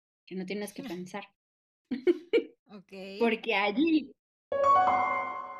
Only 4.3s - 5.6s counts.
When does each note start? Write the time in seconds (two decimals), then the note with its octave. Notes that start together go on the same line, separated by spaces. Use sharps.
4.52 C#5
4.64 C#6
4.75 F#5
4.87 C6